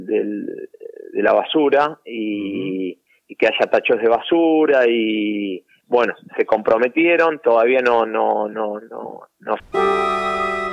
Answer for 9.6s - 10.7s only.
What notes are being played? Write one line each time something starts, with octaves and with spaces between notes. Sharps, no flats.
G3 F#4 G4 A4 E5 D#6